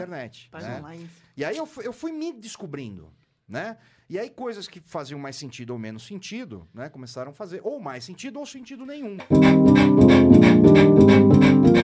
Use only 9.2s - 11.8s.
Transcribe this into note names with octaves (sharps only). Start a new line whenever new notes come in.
D#3 G3 C4
C3 G3 D4
F2 C3 F3 G#3
A#2 F3 G#3 D4
D#3 G3 D4 G4
G#2 G3 C4 G4
D3 G3 C4 G4
F3 A#3 F4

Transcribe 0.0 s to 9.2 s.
internet. Pais né? online. E aí eu fui, eu fui me descobrindo, né? E aí coisas que faziam mais sentido ou menos sentido, né? Começaram a fazer ou mais sentido ou sentido nenhum.